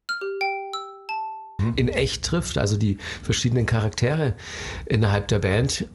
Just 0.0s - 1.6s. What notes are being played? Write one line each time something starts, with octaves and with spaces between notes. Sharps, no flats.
F6
G4
G5
E6
A5